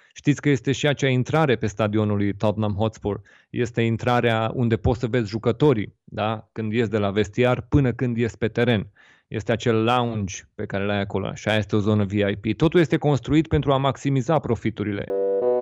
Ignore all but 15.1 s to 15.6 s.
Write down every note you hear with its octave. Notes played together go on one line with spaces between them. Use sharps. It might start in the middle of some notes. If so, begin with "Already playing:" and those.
Already playing: G2
B2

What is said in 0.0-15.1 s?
Știți că este și acea intrare pe stadionul lui Tottenham Hotspur. Este intrarea unde poți să vezi jucătorii, da? când ies de la vestiar până când ies pe teren. Este acel lounge pe care l-ai acolo și aia este o zonă VIP. Totul este construit pentru a maximiza profiturile.